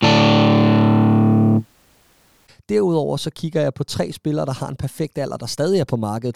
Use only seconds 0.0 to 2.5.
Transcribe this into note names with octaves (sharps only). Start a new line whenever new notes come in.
A2 D3 D4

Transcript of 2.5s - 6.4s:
Derudover så kigger jeg på tre spillere, der har en perfekt alder, der stadig er på markedet.